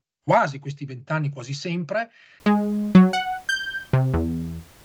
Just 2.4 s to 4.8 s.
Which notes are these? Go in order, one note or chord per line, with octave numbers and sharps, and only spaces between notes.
G#3
F#3
F#5
G6
C3
E2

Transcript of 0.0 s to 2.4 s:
quasi questi vent'anni, quasi sempre,